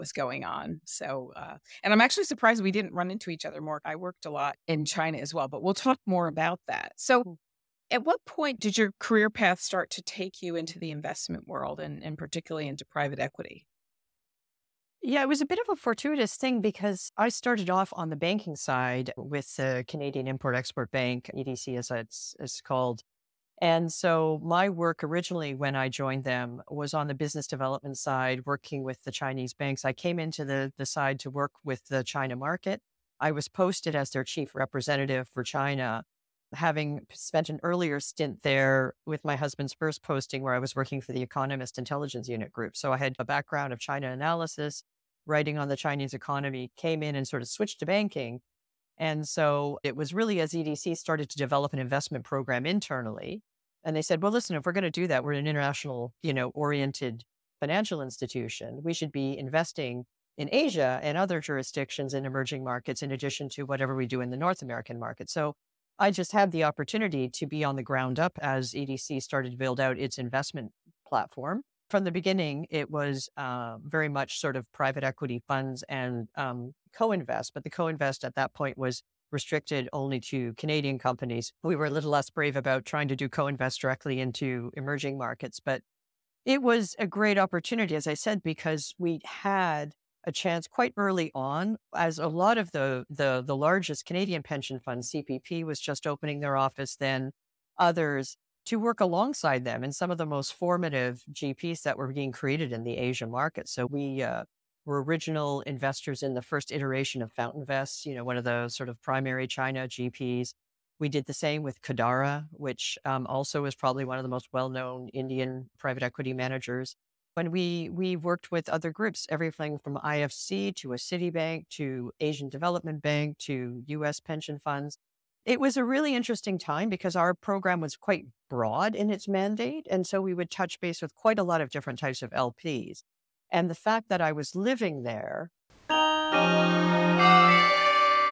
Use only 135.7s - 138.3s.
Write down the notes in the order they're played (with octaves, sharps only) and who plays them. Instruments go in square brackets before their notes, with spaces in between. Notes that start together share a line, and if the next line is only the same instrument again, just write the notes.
[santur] D#4 G5 [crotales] G#6 F7 G7
[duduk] F3 [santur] C#4 G4 [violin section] D#4 [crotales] F6 A#6 D#7
[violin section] F#5 E6 [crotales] D6 G6 C7
[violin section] D5 [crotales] B6 C#7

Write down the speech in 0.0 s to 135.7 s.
was going on. So, uh, and I'm actually surprised we didn't run into each other more. I worked a lot in China as well, but we'll talk more about that. So, hmm. At what point did your career path start to take you into the investment world and, and particularly into private equity? Yeah, it was a bit of a fortuitous thing because I started off on the banking side with the Canadian Import Export Bank, EDC as it's, it's called. And so my work originally when I joined them was on the business development side, working with the Chinese banks. I came into the, the side to work with the China market. I was posted as their chief representative for China, having spent an earlier stint there with my husband's first posting where I was working for the Economist Intelligence Unit Group. So I had a background of China analysis, writing on the Chinese economy, came in and sort of switched to banking and so it was really as EDC started to develop an investment program internally. And they said, well, listen, if we're going to do that, we're an international, you know, oriented financial institution. We should be investing in Asia and other jurisdictions in emerging markets, in addition to whatever we do in the North American market. So I just had the opportunity to be on the ground up as EDC started to build out its investment platform. From the beginning, it was uh, very much sort of private equity funds and um, co-invest, but the co-invest at that point was restricted only to Canadian companies. We were a little less brave about trying to do co-invest directly into emerging markets, but it was a great opportunity, as I said, because we had a chance quite early on, as a lot of the the, the largest Canadian pension funds, CPP, was just opening their office. Then others to work alongside them in some of the most formative GPs that were being created in the Asia market. So we uh, were original investors in the first iteration of FountainVest, you know, one of the sort of primary China GPs. We did the same with Kedaara, which um, also is probably one of the most well-known Indian private equity managers. When we we worked with other groups, everything from IFC to a Citibank to Asian Development Bank to U.S. pension funds. It was a really interesting time because our program was quite broad in its mandate, and so we would touch base with quite a lot of different types of LPs. And the fact that I was living there